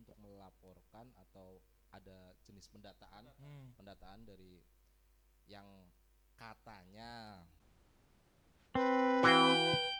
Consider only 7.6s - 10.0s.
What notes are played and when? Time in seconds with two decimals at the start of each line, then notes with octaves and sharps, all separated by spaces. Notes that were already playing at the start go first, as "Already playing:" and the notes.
8.75 C4 B4
9.23 E3 F#4 F5 G5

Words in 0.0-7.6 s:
untuk melaporkan atau ada jenis pendataan Hmm. pendataan dari yang katanya